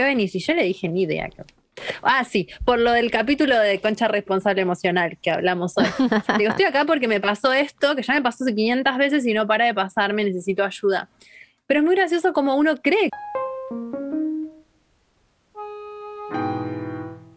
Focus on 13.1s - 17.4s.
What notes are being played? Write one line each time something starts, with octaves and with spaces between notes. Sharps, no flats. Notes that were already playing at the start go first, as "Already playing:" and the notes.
G#5
C5
A#3
C#4
D#4
G#4
G#2 B2 E3 G5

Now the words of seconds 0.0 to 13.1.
venís? Y yo le dije, ni idea. Ah, sí, por lo del capítulo de Concha Responsable Emocional que hablamos hoy. Digo, estoy acá porque me pasó esto, que ya me pasó hace 500 veces y no para de pasarme, necesito ayuda. Pero es muy gracioso como uno cree